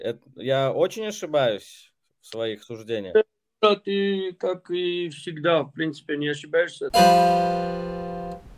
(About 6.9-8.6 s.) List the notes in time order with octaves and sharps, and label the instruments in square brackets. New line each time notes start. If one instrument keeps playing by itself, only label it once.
[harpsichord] F3 G3 B4 F5